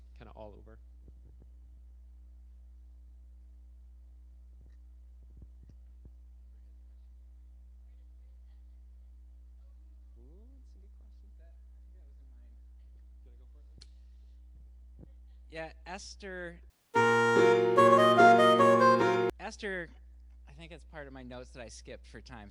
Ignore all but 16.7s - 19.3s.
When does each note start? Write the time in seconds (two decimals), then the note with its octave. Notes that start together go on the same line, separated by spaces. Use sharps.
16.95 A#2 A#4
17.36 F#3 A#3 F4
17.77 A#2 C#5
17.91 C#5
17.98 D#5
18.17 F#3 A#3 F4 F5
18.39 D#5
18.59 A#2 C#5
18.80 C5
19.00 F#3 A#3 F4 A#4